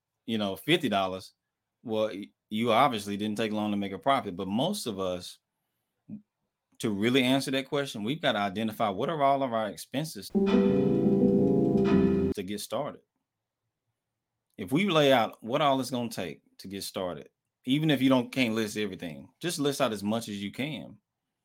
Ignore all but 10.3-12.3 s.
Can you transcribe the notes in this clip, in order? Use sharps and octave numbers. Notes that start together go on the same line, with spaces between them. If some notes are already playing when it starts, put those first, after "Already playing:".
G3
B3
C#3
E3
G3
B3
C#3
E3
G3
F2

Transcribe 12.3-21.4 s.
to get started. If we lay out what all it's going to take to get started, even if you don't can't list everything, just list out as much as you can.